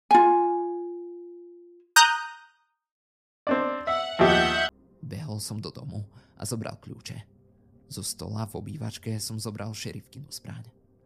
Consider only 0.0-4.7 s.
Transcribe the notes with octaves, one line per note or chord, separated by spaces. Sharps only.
F4 G#5
A#5 D#6 F#6 G6
C4 D4 D5
E5 F#5
D#2 F3 G4 E5 F#5 G6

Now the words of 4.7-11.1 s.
Behol som do domu a zobral kľúče. Zo stola v obývačke som zobral šerifkinu zbraň.